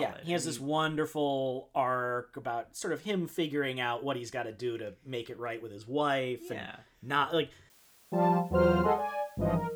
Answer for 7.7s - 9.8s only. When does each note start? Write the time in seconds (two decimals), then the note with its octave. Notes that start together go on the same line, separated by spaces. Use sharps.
8.12 F3 G3 F4 A5
8.50 E2 F#3 F4 C5 F6
8.83 G#3 A4 D#5 F#5 G#5 C6
8.98 D5 G#5
9.37 G#1 G2 E3 F3 D#5
9.55 A#4